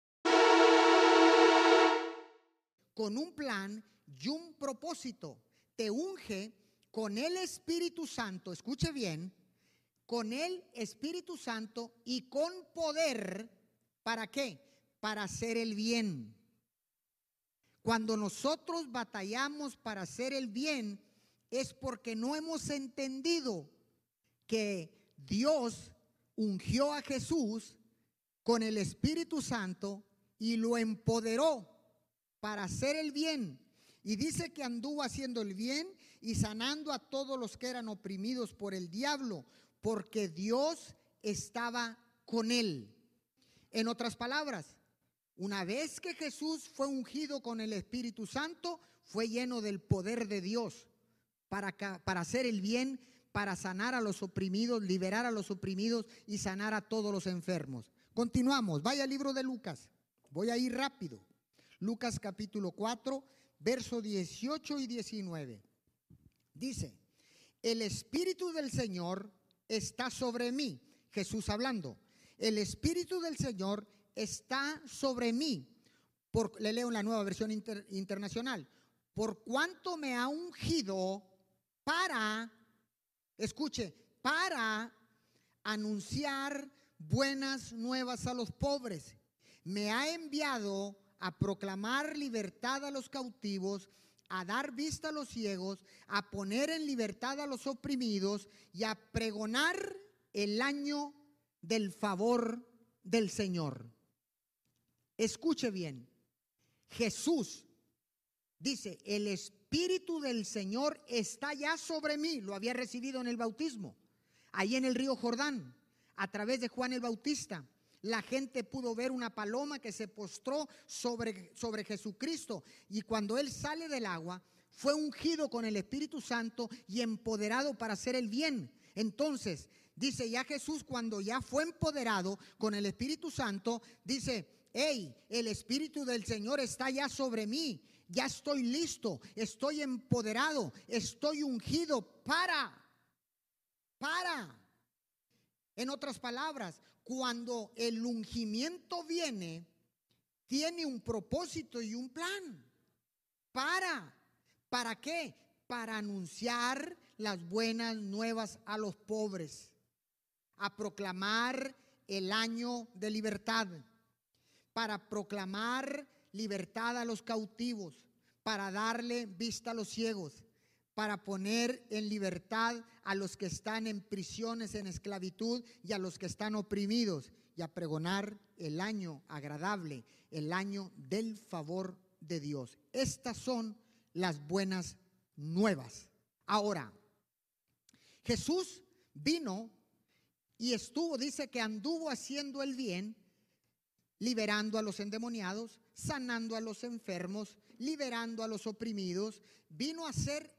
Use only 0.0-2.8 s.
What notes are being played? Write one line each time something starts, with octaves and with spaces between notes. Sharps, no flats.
E4 F#4 A4 A#4